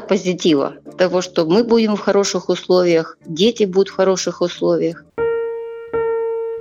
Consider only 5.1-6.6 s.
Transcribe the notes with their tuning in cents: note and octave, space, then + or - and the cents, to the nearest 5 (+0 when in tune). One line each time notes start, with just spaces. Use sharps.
A#4 -20
A#4 -40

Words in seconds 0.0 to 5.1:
позитива, того, что мы будем в хороших условиях, дети будут в хороших условиях,